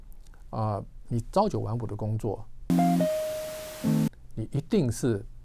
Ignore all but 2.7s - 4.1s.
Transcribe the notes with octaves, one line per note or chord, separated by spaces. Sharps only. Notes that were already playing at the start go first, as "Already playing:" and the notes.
Already playing: F3 C4 D#4
F5
D#5
D#3 A3 C4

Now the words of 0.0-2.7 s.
啊，你朝九晚五的工作，